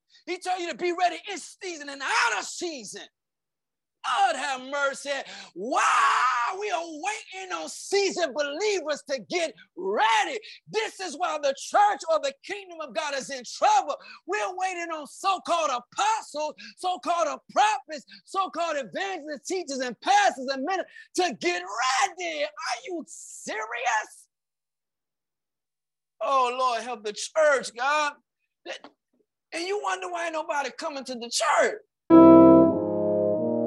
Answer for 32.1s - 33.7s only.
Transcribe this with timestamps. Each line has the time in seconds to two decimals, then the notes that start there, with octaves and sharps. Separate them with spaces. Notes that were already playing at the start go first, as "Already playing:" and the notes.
Already playing: F#2 D#3 G3 C4 E4
32.64 G#2 F3 G#3 D#4
33.36 A#2